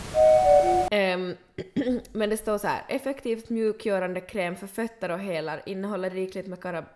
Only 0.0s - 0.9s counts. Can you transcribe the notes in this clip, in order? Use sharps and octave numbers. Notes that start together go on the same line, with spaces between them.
D#5 F#5
D5
F4